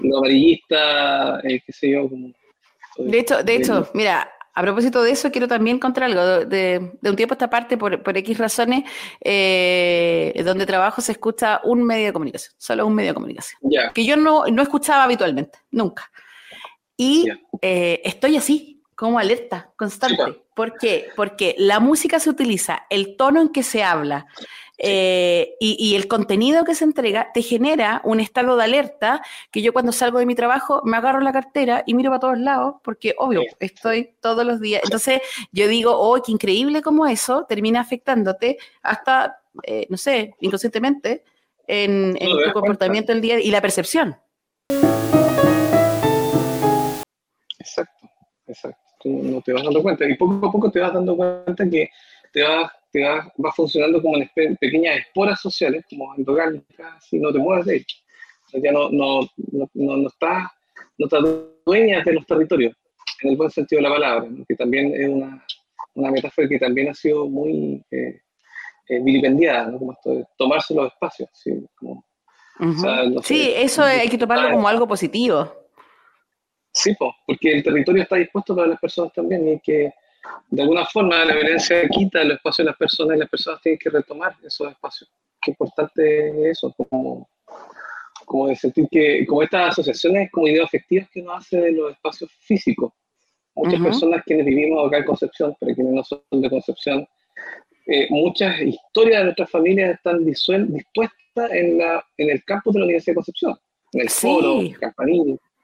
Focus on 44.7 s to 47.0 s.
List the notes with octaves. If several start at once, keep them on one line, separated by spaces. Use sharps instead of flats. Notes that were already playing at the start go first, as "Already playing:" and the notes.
Already playing: C#4 C#5
A2 E3
C3 E3 D#4 D#5
D#5
C#5
A2 E3 D#4 D#5
A2 E3 E4 E5
C3 D#3 A4 A5
C3 E3
C3 D#3 G#4 G#5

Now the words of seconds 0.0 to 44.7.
lo amarillista, eh, qué sé yo. Como, de hecho, de hecho, mira, a propósito de eso, quiero también contar algo. De, un tiempo a esta parte, por, por X razones, eh, donde trabajo se escucha un medio de comunicación, solo un medio de comunicación. Que yo no, no escuchaba habitualmente, nunca. Y estoy así, como alerta constante. ¿Por qué? Porque la música se utiliza, el tono en que se habla eh, y, el contenido que se entrega te genera un estado de alerta que yo cuando salgo de mi trabajo me agarro la cartera y miro para todos lados porque, obvio, estoy todos los días. Entonces yo digo, oh, qué increíble como eso termina afectándote hasta, eh, no sé, inconscientemente en, tu comportamiento del día y la percepción.